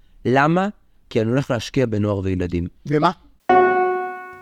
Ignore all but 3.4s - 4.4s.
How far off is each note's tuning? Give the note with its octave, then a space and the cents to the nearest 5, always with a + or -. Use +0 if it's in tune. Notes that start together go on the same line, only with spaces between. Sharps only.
F#4 -15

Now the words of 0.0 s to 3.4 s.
למה? כי אני הולך להשקיע בנוער וילדים. ומה?